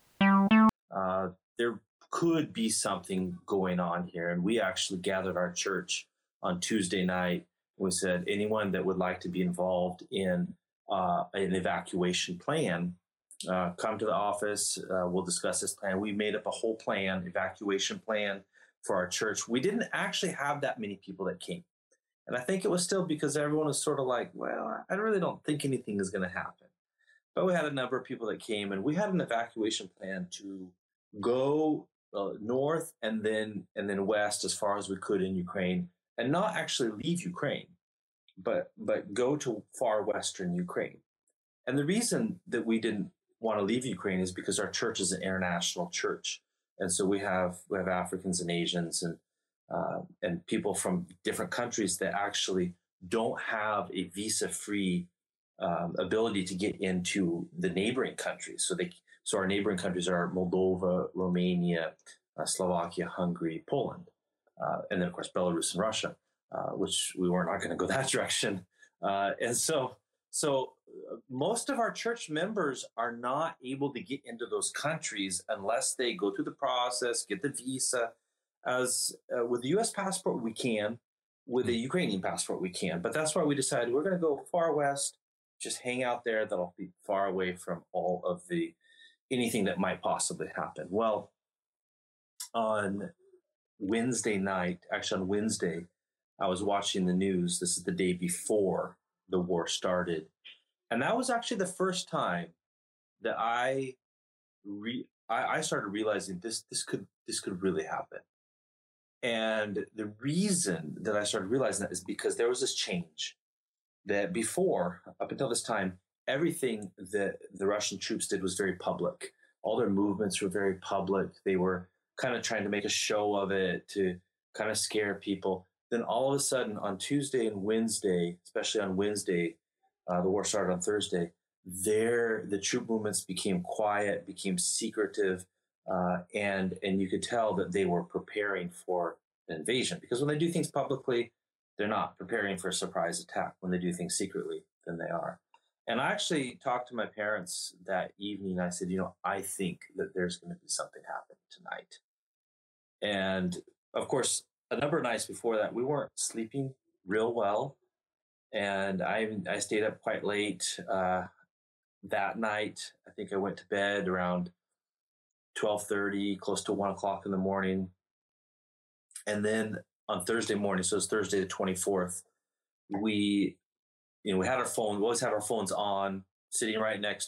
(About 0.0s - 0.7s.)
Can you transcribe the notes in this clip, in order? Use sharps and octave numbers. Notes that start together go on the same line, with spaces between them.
G3
A3